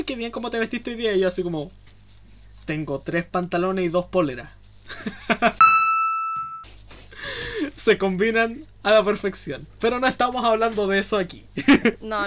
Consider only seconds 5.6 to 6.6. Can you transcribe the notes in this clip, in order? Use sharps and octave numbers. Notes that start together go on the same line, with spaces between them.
E6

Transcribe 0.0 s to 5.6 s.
qué bien cómo te vestiste hoy día. Y yo así como, tengo tres pantalones y dos poleras.